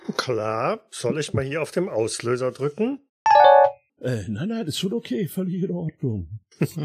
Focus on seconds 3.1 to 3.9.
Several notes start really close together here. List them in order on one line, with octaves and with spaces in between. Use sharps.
A5 G#5 D5 F#5 C#5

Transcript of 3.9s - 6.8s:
Äh, nein, nein, ist schon okay, völlig in Ordnung.